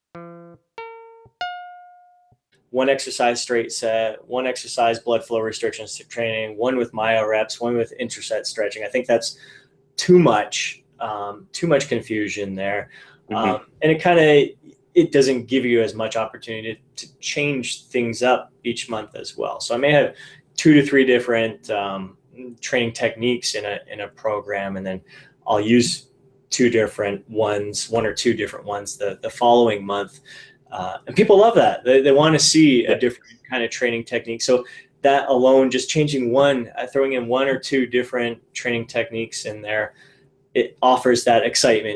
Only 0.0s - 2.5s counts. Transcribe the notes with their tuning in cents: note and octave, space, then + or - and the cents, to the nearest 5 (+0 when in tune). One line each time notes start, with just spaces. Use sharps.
F3 -45
A#4 -40
F5 +40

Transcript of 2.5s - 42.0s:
one exercise straight set, one exercise blood flow restriction training, one with myo reps, one with interset stretching. I think that's too much, um, too much confusion there, mm-hmm. um, and it kind of it doesn't give you as much opportunity to, change things up each month as well. So I may have two to three different um, training techniques in a in a program, and then I'll use two different ones, one or two different ones the the following month. Uh, and people love that. They, they want to see a different kind of training technique. So that alone, just changing one, uh, throwing in one or two different training techniques in there, it offers that excitement.